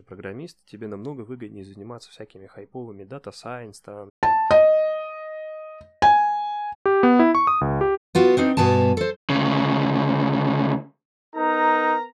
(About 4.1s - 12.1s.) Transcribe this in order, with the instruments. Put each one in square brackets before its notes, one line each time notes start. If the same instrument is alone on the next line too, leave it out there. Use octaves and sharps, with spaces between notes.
[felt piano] A5
D#5
G#5
[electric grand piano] G4
B3
E4
C#6
D#6
C#2
G4
[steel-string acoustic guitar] B3 F4 F#4
C4 D4 D#4
G2 B2 B3 G#5 A5
A4 C5
[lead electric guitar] D2 C#3
[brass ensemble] B3 A#4 A#5 [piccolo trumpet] D#4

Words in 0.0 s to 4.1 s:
программиста, тебе намного выгоднее заниматься всякими хайповыми data science, там,